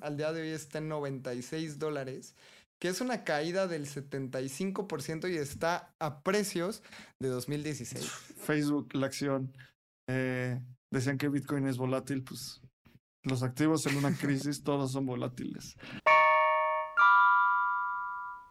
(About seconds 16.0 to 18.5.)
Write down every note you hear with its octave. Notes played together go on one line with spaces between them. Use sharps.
D#5 A#5 C#6 A6 C#7 D7
B5 D6 F6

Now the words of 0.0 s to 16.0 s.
Al día de hoy está en 96 dólares, que es una caída del 75% y está a precios de 2016. Facebook, la acción, eh, decían que Bitcoin es volátil, pues los activos en una crisis todos son volátiles.